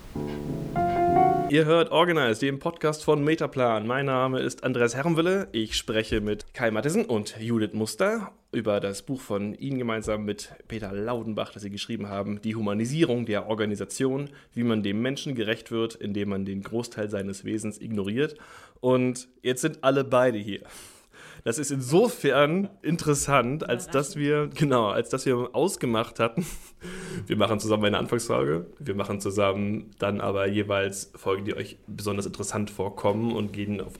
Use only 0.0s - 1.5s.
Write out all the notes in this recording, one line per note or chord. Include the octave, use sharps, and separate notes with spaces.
D2
C#3 E3
F#1 F4 F5
F4 F5
F2 D3
F#4 F#5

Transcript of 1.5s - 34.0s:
Ihr hört Organized, den Podcast von Metaplan. Mein Name ist Andreas Herrenwille. Ich spreche mit Kai Mattesen und Judith Muster über das Buch von Ihnen gemeinsam mit Peter Laudenbach, das Sie geschrieben haben, Die Humanisierung der Organisation, wie man dem Menschen gerecht wird, indem man den Großteil seines Wesens ignoriert. Und jetzt sind alle beide hier. Das ist insofern interessant, als dass wir, genau, als dass wir ausgemacht hatten. Wir machen zusammen eine Anfangsfolge. Wir machen zusammen dann aber jeweils Folgen, die euch besonders interessant vorkommen und gehen auf